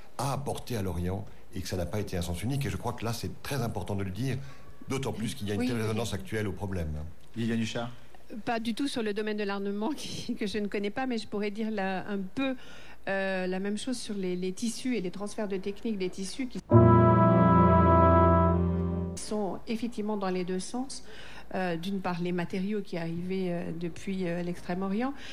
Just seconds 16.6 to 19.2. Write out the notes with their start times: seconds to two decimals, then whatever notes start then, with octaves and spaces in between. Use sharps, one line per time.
16.71 F2 A#2 G3 E4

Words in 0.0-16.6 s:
a apporté à l'Orient et que ça n'a pas été un sens unique. Et je crois que là, c'est très important de le dire, d'autant plus qu'il y a une telle résonance actuelle au problème. Liliane Huchard Pas du tout sur le domaine de l'armement que je ne connais pas, mais je pourrais dire là, un peu euh, la même chose sur les, tissus et les transferts de techniques des tissus qui